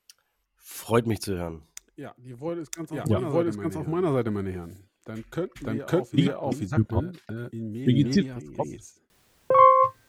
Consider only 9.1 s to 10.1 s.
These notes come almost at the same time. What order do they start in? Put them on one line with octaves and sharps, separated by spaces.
C5 C#6 C6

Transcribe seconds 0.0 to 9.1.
Freut mich zu hören. Ja, die Freude ist ganz auf, ja, meiner, Seite, ist ganz auf meiner Seite, meine Herren. Dann könnten dann wir könnten wir auch, wie sagt man, äh, wie geht's dir?